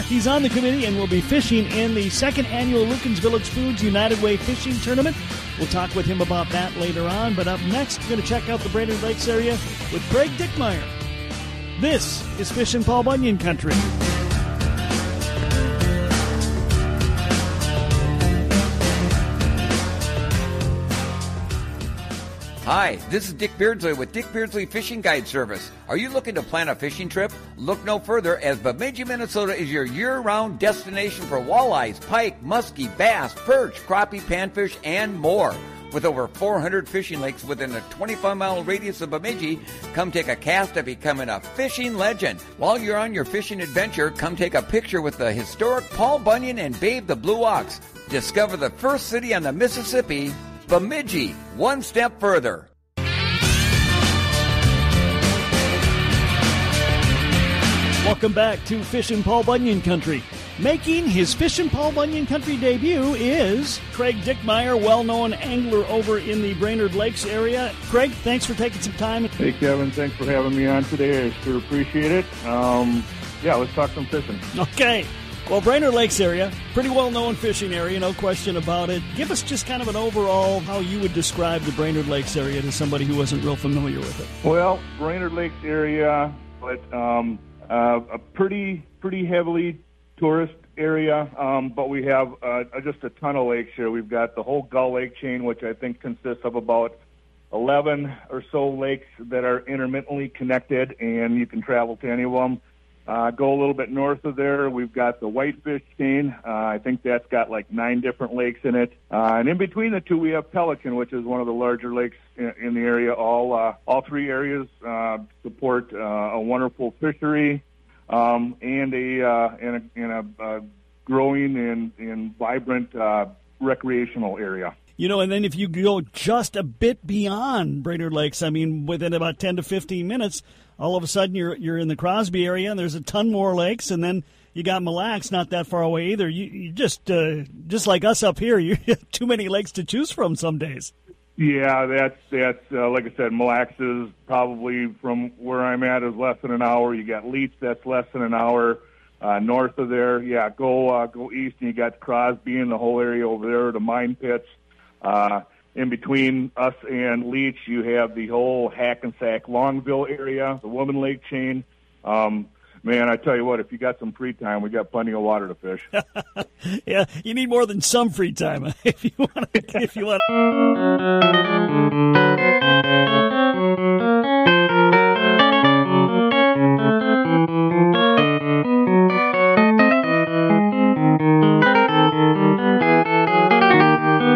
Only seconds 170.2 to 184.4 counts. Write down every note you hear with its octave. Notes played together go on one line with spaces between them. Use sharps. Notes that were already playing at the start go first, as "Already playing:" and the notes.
Already playing: E5
A#3
C#4
F#3
F#3
F3 E5
D#5
G#3 D5
D3
D3
F#3 B4
B3 C5
C#3 C5
C#3 C5
A3 C#5
C4
F#3
F#3
A#3
C#4
F3 C5
F3 A#4
F#3 A#4
A3 C5
C#4 D5
C#5
C#3 D5
F#3
A#3
C#4 C#5
C#3
A3
C4
E3
E3
F3
A#3 C#5
D3 D#5
D3
B3
F#3
B3 D5
F#3 C#5
A3 D#5
C4 D#5
E5
E3 D#5
E3
G#3
C4
D#3
D#3
G#3
C4 B4
A#4
D#3 A4
D#3
G3
B3
E3 G#4
E3 A4
F#3 G#4
A#3 G#4
G4
D#3 F#4
G4
D#3
B3